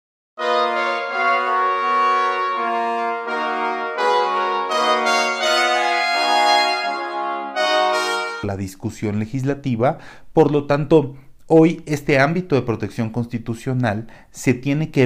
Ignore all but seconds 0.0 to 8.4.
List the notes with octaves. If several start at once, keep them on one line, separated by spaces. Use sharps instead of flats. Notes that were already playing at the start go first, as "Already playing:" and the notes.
A#3 F4 B4 D#5
C#5 F5
B3 F#4 C#5 F5
A#4 C#5
B3 F#4
A#3 F4
A#3 D#4 F#4 A#4
A#4
G#3 C#4 F#4 G#4 B4
A#4 C#5
A#3 D#4 F#4 B4 D#5
C#5 F5
B3 F4 D#5 F#5
F5 G#5
B3 D#4 F#4
G#3 C#4 F4
G#3 D#4 F#4 D#5 F#5
A#4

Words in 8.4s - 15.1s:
la discusión legislativa. Por lo tanto, Hoy este ámbito de protección constitucional se tiene que